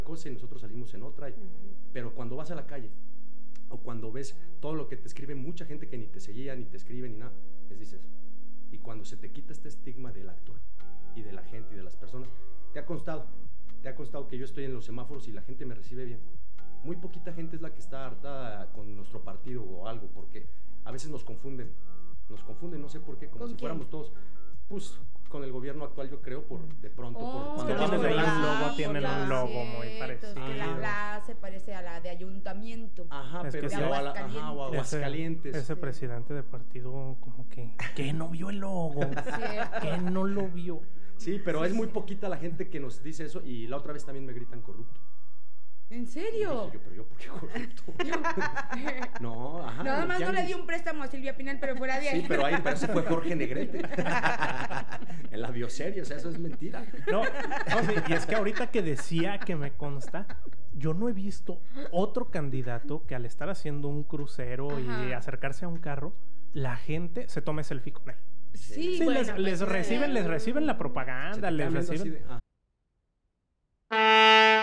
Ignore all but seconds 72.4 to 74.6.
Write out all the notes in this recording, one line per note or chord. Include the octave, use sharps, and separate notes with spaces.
A3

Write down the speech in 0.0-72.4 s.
cosa y nosotros salimos en otra. y- Pero cuando vas a la calle o cuando ves todo lo que te escribe mucha gente que ni te seguía, ni te escribe, ni nada, les dices. Y cuando se te quita este estigma del actor y de la gente y de las personas, te ha constado, te ha constado que yo estoy en los semáforos y la gente me recibe bien. Muy poquita gente es la que está harta con nuestro partido o algo, porque a veces nos confunden. Nos confunden, no sé por qué, como ¿Con si quién? fuéramos todos, pues con el gobierno actual yo creo, por de pronto, por Oh, Es que cuando tienen por un la- logo, por tienen la- un logo muy cierto, es que parecido. la plaza parece a la de ayuntamiento. Ajá, Es que pero sí. o a la- ajá, o a Aguascalientes. Ese, presidente de partido como que, que no vio el logo, que no lo vio. Sí, pero es muy poquita la gente que nos dice eso y la otra vez también me gritan corrupto. ¿En serio? dije yo, pero yo, ¿por qué corrupto? no, ajá. Nada más no le di un préstamo a Silvia Pinal, pero fuera de ahí. Sí, pero ahí, pero ese fue Jorge Negrete. en la bioserie, o sea, eso es mentira. No, no, sí, y es que ahorita que decía que me consta, yo no he visto otro candidato que al estar haciendo un crucero y acercarse a un carro, la gente se tome selfie con él. Sí, Sí, bueno, les, pues, les reciben, les reciben la propaganda, les reciben, de,